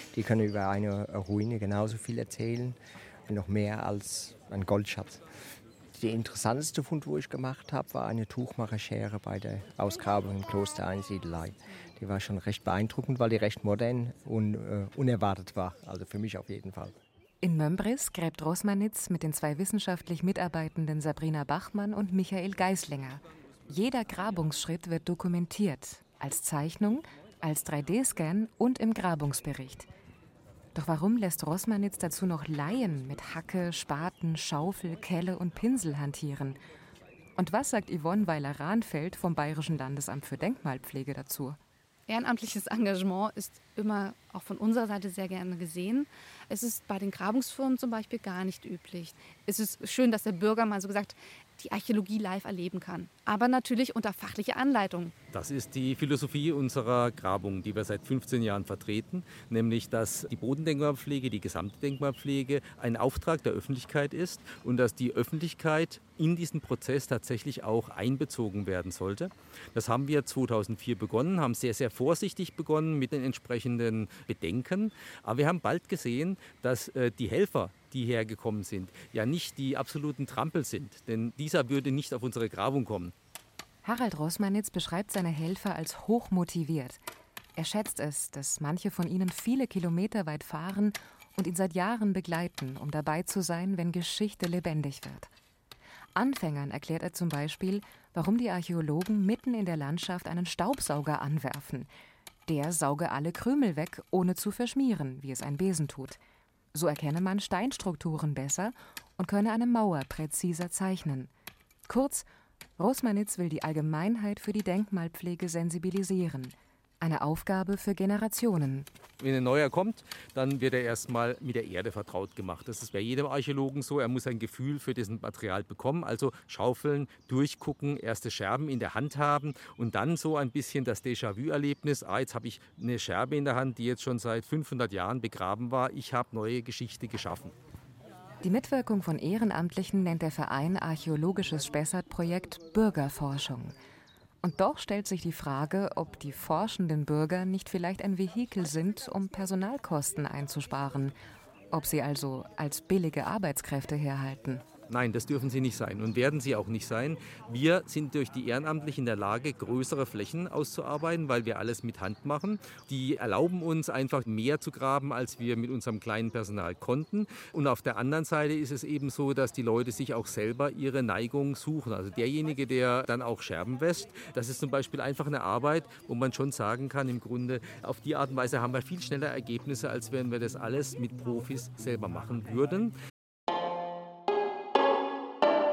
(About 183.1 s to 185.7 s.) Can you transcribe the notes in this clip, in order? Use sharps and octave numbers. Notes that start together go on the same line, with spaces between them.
F3
G#4
C#4 B4 C#5
D4 E4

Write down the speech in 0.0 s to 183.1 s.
Die können über eine Ruine genauso viel erzählen, noch mehr als ein Goldschatz. Der interessanteste Fund, wo ich gemacht habe, war eine Tuchmacherschere bei der Ausgrabung im Kloster Einsiedelei. Die war schon recht beeindruckend, weil die recht modern und äh, unerwartet war. Also für mich auf jeden Fall. In Mömbris gräbt Rosmanitz mit den zwei wissenschaftlich Mitarbeitenden Sabrina Bachmann und Michael Geislinger. Jeder Grabungsschritt wird dokumentiert, als Zeichnung, als 3D-Scan und im Grabungsbericht. Doch warum lässt Rossmanitz dazu noch Laien mit Hacke, Spaten, Schaufel, Kelle und Pinsel hantieren? Und was sagt Yvonne Weiler-Rahnfeld vom Bayerischen Landesamt für Denkmalpflege dazu? Ehrenamtliches Engagement ist immer auch von unserer Seite sehr gerne gesehen. Es ist bei den Grabungsfirmen zum Beispiel gar nicht üblich. Es ist schön, dass der Bürger mal so gesagt die Archäologie live erleben kann. Aber natürlich unter fachlicher Anleitung. Das ist die Philosophie unserer Grabung, die wir seit 15 Jahren vertreten, nämlich dass die Bodendenkmalpflege, die gesamte Denkmalpflege ein Auftrag der Öffentlichkeit ist und dass die Öffentlichkeit in diesen Prozess tatsächlich auch einbezogen werden sollte. Das haben wir 2004 begonnen, haben sehr, sehr vorsichtig begonnen mit den entsprechenden Bedenken. Aber wir haben bald gesehen, dass äh, die Helfer die hergekommen sind, ja nicht die absoluten Trampel sind, denn dieser würde nicht auf unsere Grabung kommen. Harald Rossmanitz beschreibt seine Helfer als hochmotiviert. Er schätzt es, dass manche von ihnen viele Kilometer weit fahren und ihn seit Jahren begleiten, um dabei zu sein, wenn Geschichte lebendig wird. Anfängern erklärt er zum Beispiel, warum die Archäologen mitten in der Landschaft einen Staubsauger anwerfen. Der sauge alle Krümel weg, ohne zu verschmieren, wie es ein Besen tut. So erkenne man Steinstrukturen besser und könne eine Mauer präziser zeichnen. Kurz, Rosmanitz will die Allgemeinheit für die Denkmalpflege sensibilisieren. Eine Aufgabe für Generationen. Wenn ein neuer kommt, dann wird er erstmal mit der Erde vertraut gemacht. Das ist bei jedem Archäologen so. Er muss ein Gefühl für diesen Material bekommen. Also schaufeln, durchgucken, erste Scherben in der Hand haben und dann so ein bisschen das Déjà-vu-Erlebnis. Ah, jetzt habe ich eine Scherbe in der Hand, die jetzt schon seit 500 Jahren begraben war. Ich habe neue Geschichte geschaffen. Die Mitwirkung von Ehrenamtlichen nennt der Verein Archäologisches Spessart-Projekt Bürgerforschung. Und doch stellt sich die Frage, ob die forschenden Bürger nicht vielleicht ein Vehikel sind, um Personalkosten einzusparen, ob sie also als billige Arbeitskräfte herhalten. Nein, das dürfen sie nicht sein und werden sie auch nicht sein. Wir sind durch die Ehrenamtlichen in der Lage, größere Flächen auszuarbeiten, weil wir alles mit Hand machen. Die erlauben uns einfach mehr zu graben, als wir mit unserem kleinen Personal konnten. Und auf der anderen Seite ist es eben so, dass die Leute sich auch selber ihre Neigung suchen. Also derjenige, der dann auch Scherben wäscht, das ist zum Beispiel einfach eine Arbeit, wo man schon sagen kann, im Grunde, auf die Art und Weise haben wir viel schneller Ergebnisse, als wenn wir das alles mit Profis selber machen würden.